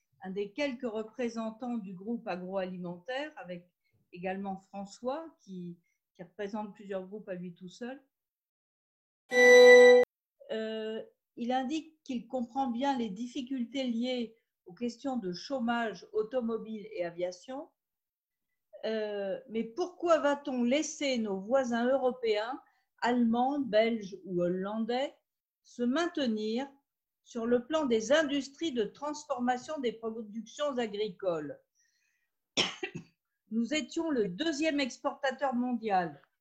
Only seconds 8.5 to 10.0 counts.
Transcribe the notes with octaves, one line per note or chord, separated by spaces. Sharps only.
B3 G5 B6